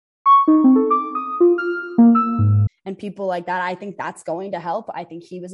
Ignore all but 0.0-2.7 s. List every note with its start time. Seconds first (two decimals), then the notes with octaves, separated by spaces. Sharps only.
0.26 C#6
0.48 D#4
0.64 C4
0.76 A4
0.90 D6
1.15 D#6
1.40 F4
1.58 F6
1.98 A#3
2.15 E6
2.38 G#2